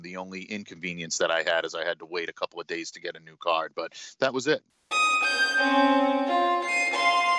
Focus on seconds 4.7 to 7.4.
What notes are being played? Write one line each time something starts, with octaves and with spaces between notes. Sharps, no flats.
D#6
G6
C4 C#4
F4
C7 D#7
F5 C6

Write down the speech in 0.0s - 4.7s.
The only inconvenience that I had is I had to wait a couple of days to get a new card, but that was it.